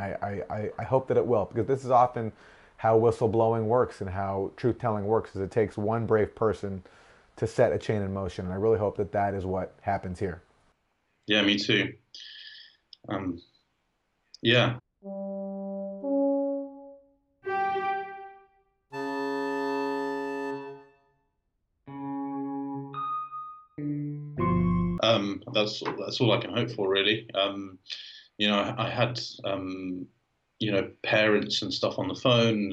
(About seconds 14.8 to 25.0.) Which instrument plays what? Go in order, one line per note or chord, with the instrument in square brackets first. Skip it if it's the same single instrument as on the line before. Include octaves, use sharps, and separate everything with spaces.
[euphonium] G3
C#4
[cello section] G4
[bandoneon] C#3 A5
[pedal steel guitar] C#3
D#6
[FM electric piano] D3
G1 B2 F3 C6 C#6